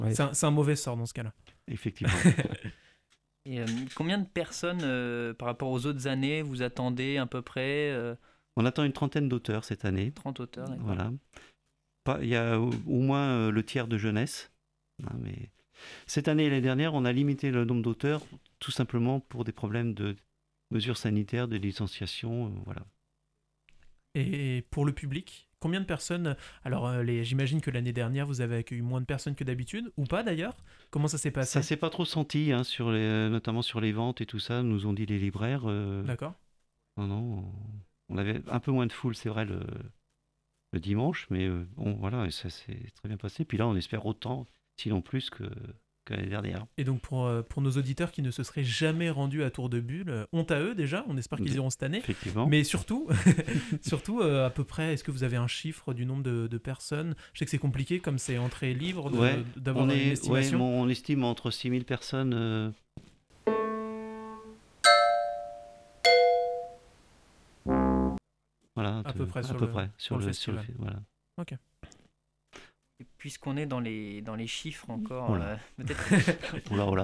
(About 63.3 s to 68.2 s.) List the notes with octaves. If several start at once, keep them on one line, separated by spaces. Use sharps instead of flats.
A3
D5 F5 E6 G6
B4 F5
C2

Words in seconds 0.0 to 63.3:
C'est un, mauvais sort dans ce cas-là. Effectivement. et euh, combien de personnes euh, par rapport aux autres années vous attendez à peu près euh On attend une trentaine d'auteurs cette année. 30 auteurs, Voilà. Il y a au moins le tiers de jeunesse. Hein, mais cette année et l'année dernière, on a limité le nombre d'auteurs tout simplement pour des problèmes de mesures sanitaires, de licenciation, euh, voilà. Et pour le public, combien de personnes Alors, euh, j'imagine que l'année dernière, vous avez accueilli moins de personnes que d'habitude, ou pas d'ailleurs? Comment ça s'est passé? Ça s'est pas trop senti, hein, sur les, notamment sur les ventes et tout ça, nous ont dit les libraires. Euh, D'accord. Non, non, on avait un peu moins de foule, c'est vrai, le, le dimanche, mais bon, voilà, ça s'est très bien passé. Puis là, on espère autant sinon plus que, l'année dernière. Et donc pour, euh, pour nos auditeurs qui ne se seraient jamais rendus à Tour de Bulle, euh, honte à eux déjà, on espère qu'ils iront cette année. Effectivement. Mais surtout, surtout euh, à peu près, est-ce que vous avez un chiffre du nombre de, personnes? Je sais que c'est compliqué comme c'est entrée libre d'avoir une estimation. on estime entre 6000 personnes.